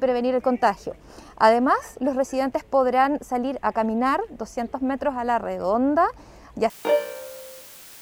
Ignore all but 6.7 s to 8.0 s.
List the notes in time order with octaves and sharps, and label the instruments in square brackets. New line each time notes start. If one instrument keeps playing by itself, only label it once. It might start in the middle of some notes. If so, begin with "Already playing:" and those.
[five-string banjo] A#4 C5 D5